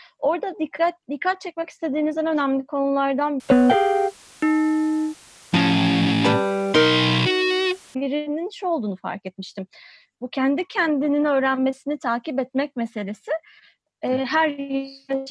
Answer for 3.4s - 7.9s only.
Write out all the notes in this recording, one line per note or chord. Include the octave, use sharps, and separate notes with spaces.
B3 B4 C#5
G4 G#4 A#4 B4 F5 G5
D#4
A2 F3 C#4
G3 B4 A5
B1 D#4 A#4 C6
F#4